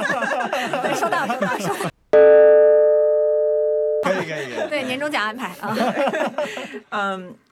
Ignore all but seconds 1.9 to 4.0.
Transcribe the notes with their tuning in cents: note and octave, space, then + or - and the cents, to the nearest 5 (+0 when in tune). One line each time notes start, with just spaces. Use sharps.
A4 -5 D5 +45